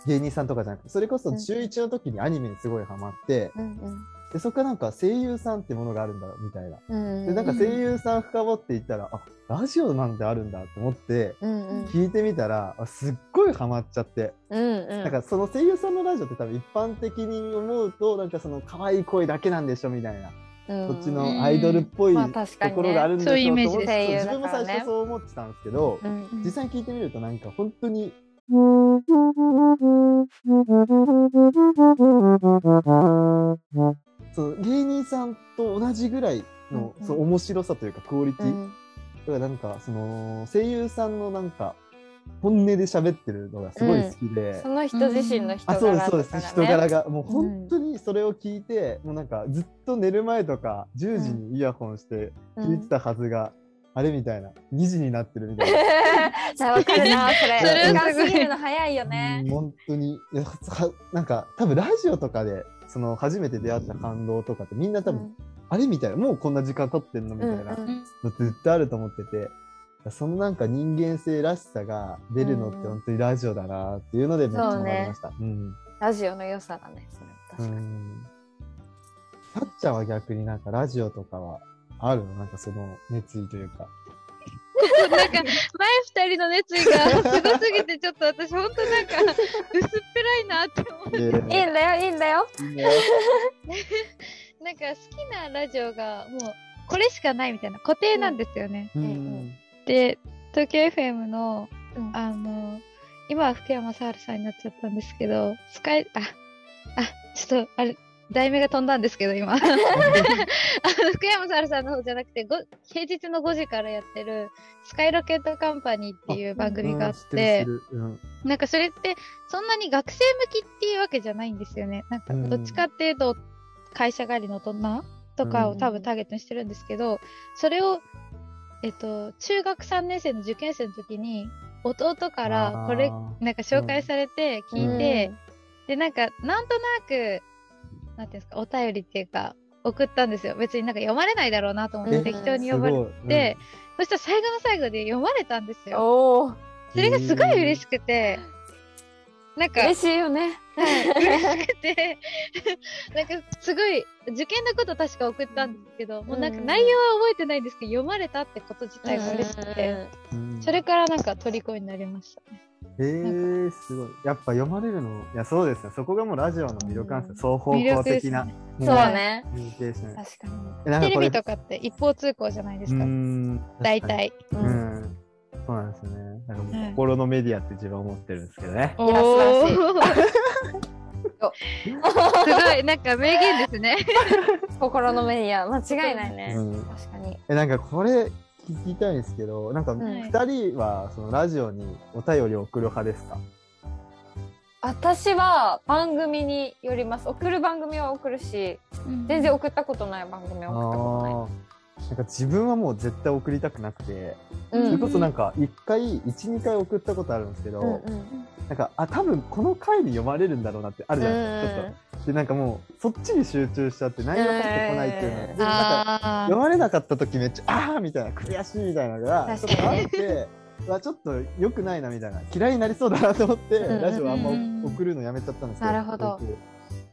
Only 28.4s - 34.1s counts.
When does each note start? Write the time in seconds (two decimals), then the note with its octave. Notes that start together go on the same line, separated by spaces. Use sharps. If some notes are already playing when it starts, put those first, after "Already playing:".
28.50 B3
29.08 E4
29.15 D4
29.36 D4
29.52 C4
29.58 D4
29.80 C4
30.46 B3
30.68 A3
30.89 B3
31.06 D4
31.11 C4
31.33 C4
31.55 E4
31.77 D4
31.98 B3
32.05 C4
32.12 B3
32.20 G3
32.42 F#3
32.63 E3
32.85 D3
33.02 F#3
33.06 E3
33.73 D3